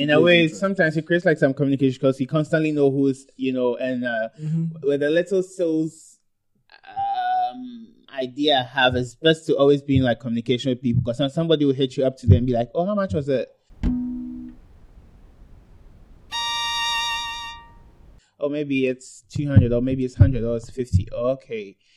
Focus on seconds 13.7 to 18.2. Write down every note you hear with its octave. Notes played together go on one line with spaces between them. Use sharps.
B3 D#4
A#5 D6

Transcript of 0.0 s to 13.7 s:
in a gauge way, interest. sometimes it creates like some communication because you constantly know who's, you know, and uh, Mhm. with a little sales um, idea I have, it's best to always be in like communication with people because somebody will hit you up today and be like, oh, how much was it?